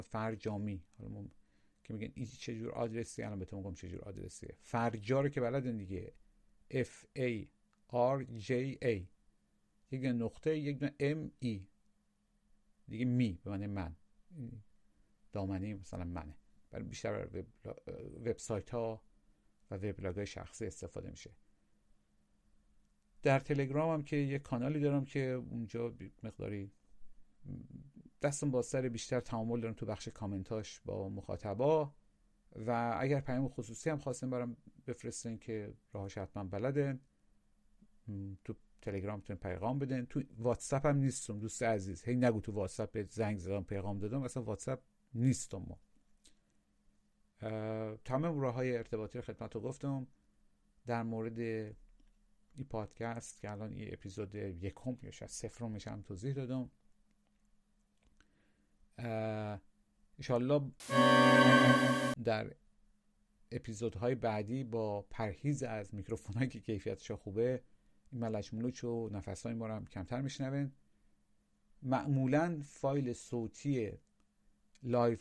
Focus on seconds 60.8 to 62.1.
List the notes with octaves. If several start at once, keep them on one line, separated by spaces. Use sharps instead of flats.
C3 B3 D4 C#5 D5 G6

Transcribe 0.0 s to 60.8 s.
فرجامی. حالا ما که میگن این چه جور آدرسی الان بهتون میگم چه جور آدرسیه. فرجا رو که بلدن دیگه. F A R J A. یک نقطه یک دونه M E. دیگه می به معنی من. دامنه مثلا منه. برای بیشتر وب وبسایت ها و وبلاگ های شخصی استفاده میشه. در تلگرام هم که یک کانالی دارم که اونجا مقداری دستم با سر بیشتر تعامل دارم تو بخش کامنتاش با مخاطبا. و اگر پیام خصوصی هم خواستیم برام بفرستین که راهاش حتما بلدن تو تلگرام می‌تونین پیغام بدین تو واتساپ هم نیستم دوست عزیز. هی نگو تو واتساپ بهت زنگ زدم پیغام دادم اصلا واتساپ نیستم. ما تمام راه های ارتباطی رو خدمت رو گفتم. در مورد این پادکست که الان این اپیزود یکم یا شاید سفرم هم توضیح دادم. انشالله